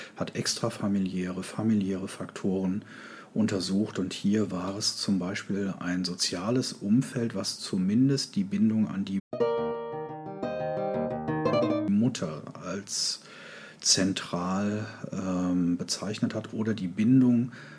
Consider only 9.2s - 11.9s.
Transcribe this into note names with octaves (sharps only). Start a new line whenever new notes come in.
D#5
D#2 A#4 D5
D#2
D#2
D#3
D#3
G3
D#2 C5 D#5
D#3
G3
D#2
D#2
D#3
A2 C5
D5
D#4 C5
D5